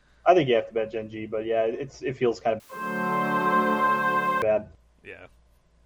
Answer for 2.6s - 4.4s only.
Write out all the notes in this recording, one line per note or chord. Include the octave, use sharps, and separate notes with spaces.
D3 F#3 A3 C5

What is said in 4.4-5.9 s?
bad. Yeah.